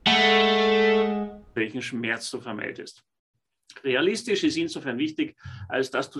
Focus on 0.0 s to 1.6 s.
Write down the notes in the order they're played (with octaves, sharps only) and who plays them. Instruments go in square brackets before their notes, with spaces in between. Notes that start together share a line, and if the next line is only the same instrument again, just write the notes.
[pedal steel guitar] G#3 F#5 B5 [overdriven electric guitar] A3